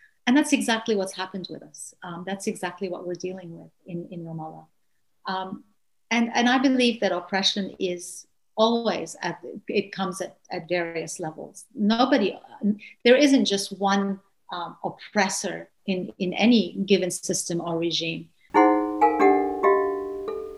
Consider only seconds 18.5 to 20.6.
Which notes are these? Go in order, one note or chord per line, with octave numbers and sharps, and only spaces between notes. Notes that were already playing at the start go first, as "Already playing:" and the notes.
D#4 E4 G#4 C5 F#5 C6
A4 A#4 F5 G#5
D4 G4 A4 D#5 F#5
F#4 G4 D#5 F5
A4